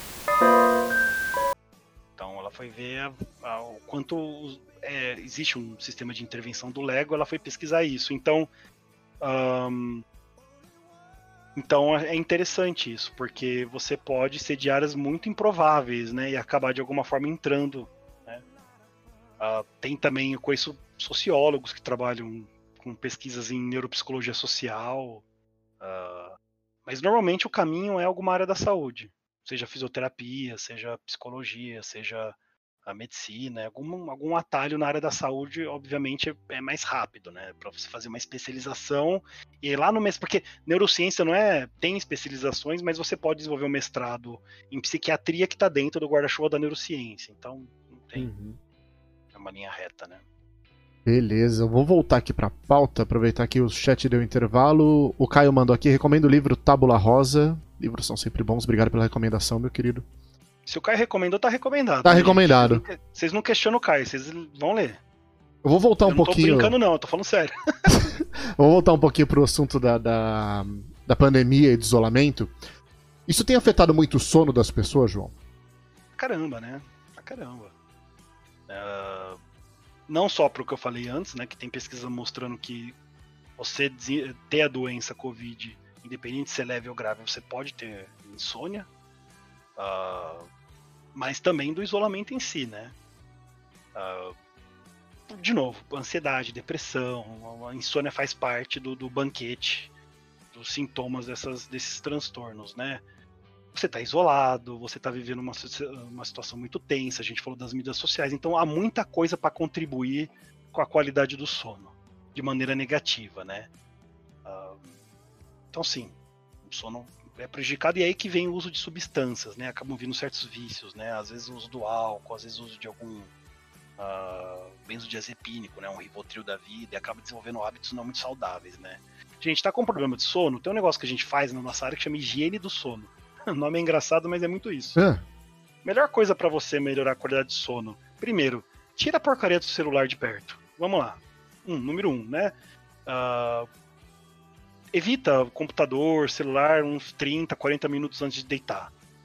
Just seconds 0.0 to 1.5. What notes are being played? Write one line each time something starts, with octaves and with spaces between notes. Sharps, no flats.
D5 B5 D#6 A6 C7
A#3 F4 B4 C5 E5 B5
G6
C#5 B5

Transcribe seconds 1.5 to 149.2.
Então ela foi ver a, a, o quanto é, existe um sistema de intervenção do Lego, ela foi pesquisar isso. Então, um, então é interessante isso, porque você pode ser de áreas muito improváveis, né, e acabar de alguma forma entrando. Né? Uh, tem também, eu conheço sociólogos que trabalham com pesquisas em neuropsicologia social. Uh, mas normalmente o caminho é alguma área da saúde, seja fisioterapia, seja psicologia, seja a medicina, algum, algum atalho na área da saúde, obviamente, é mais rápido, né? Para você fazer uma especialização. E lá no mês, porque neurociência não é. tem especializações, mas você pode desenvolver um mestrado em psiquiatria que está dentro do guarda-chuva da neurociência. Então, não tem. Uhum. É uma linha reta, né? Beleza, eu vou voltar aqui para a pauta, aproveitar que o chat deu intervalo. O Caio mandou aqui, recomendo o livro Tábula Rosa. Livros são sempre bons, obrigado pela recomendação, meu querido. Se o Caio recomendou, tá recomendado. Tá né, recomendado. Vocês não, não questionam o Caio, vocês vão ler. Eu vou voltar um eu pouquinho. Não tô brincando, não, eu tô falando sério. vou voltar um pouquinho pro assunto da, da, da pandemia e de isolamento. Isso tem afetado muito o sono das pessoas, João? Caramba, né? Caramba. Uh, não só para o que eu falei antes, né, que tem pesquisa mostrando que você ter a doença Covid, independente se é leve ou grave, você pode ter insônia, uh, mas também do isolamento em si, né? Uh, de novo, ansiedade, depressão, a insônia faz parte do, do banquete dos sintomas dessas, desses transtornos, né? Você está isolado, você está vivendo uma, uma situação muito tensa, a gente falou das mídias sociais, então há muita coisa para contribuir com a qualidade do sono, de maneira negativa, né? Então sim, o sono é prejudicado e é aí que vem o uso de substâncias, né? Acabam vindo certos vícios, né? Às vezes o uso do álcool, às vezes o uso de algum uh, benzodiazepínico, né? Um ribotril da vida, e acaba desenvolvendo hábitos não muito saudáveis, né? Gente, tá com problema de sono? Tem um negócio que a gente faz na nossa área que chama higiene do sono. O nome é engraçado, mas é muito isso. É. Melhor coisa para você melhorar a qualidade de sono. Primeiro, tira a porcaria do celular de perto. Vamos lá. Um, número um, né? Uh, evita computador, celular uns 30, 40 minutos antes de deitar.